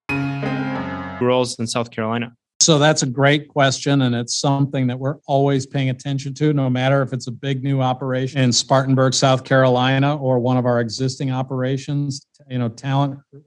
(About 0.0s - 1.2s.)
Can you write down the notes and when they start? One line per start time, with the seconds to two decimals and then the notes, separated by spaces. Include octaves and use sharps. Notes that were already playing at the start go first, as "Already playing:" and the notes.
0.09 C#3 D#7
0.43 G#3 C4
0.75 F#2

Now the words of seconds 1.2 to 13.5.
roles in South Carolina? So that's a great question, and it's something that we're always paying attention to, no matter if it's a big new operation in Spartanburg, South Carolina, or one of our existing operations. You know, talent